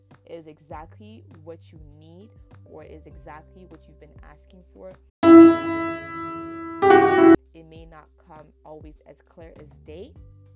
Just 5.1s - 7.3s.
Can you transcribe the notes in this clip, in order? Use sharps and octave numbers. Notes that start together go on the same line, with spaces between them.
E4
G4
F#4
E4